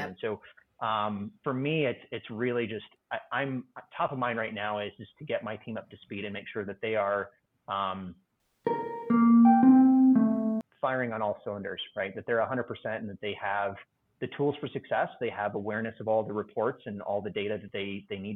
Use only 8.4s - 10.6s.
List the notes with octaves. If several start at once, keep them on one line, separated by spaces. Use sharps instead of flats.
A#4
A#3
G5
C4
A3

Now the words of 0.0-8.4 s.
Yep. And so, um, for me, it's, it's really just, I, am top of mind right now is just to get my team up to speed and make sure that they are, um,